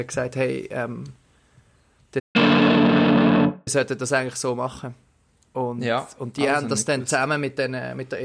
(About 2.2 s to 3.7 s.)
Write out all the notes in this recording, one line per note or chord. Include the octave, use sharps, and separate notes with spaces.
F#2 D3 A#3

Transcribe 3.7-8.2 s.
sollten das eigentlich so machen. Und, Ja, und die also haben das dann gewusst. zusammen mit, den, mit der